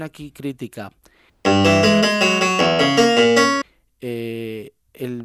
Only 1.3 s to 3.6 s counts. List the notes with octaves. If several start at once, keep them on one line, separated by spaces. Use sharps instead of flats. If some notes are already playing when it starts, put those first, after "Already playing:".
G2
E3
G#3
G#3
F#3
F#3
E2
C#3
A#3
A#2
C#4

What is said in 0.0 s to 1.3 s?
aquí crítica.